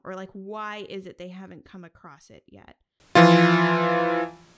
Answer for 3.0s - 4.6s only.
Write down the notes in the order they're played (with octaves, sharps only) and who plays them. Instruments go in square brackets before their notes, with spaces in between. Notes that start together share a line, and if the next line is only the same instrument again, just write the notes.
[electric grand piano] E3 F3 F4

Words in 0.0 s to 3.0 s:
Or like, why is it they haven't come across it yet?